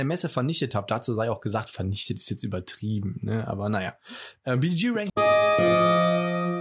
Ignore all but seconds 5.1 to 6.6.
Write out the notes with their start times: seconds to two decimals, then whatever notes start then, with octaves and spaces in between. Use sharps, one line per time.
5.17 G#4 D#5 D6 D#6
5.58 F3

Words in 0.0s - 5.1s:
der Messe vernichtet habe. Dazu sei auch gesagt, vernichtet ist jetzt übertrieben, ne? Aber naja. Äh, BG-Ranking.